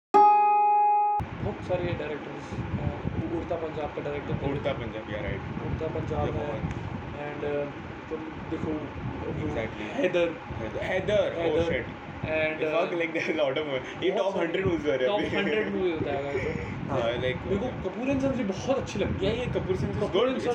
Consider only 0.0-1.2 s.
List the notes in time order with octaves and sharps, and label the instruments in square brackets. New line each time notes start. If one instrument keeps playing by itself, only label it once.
[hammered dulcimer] G#4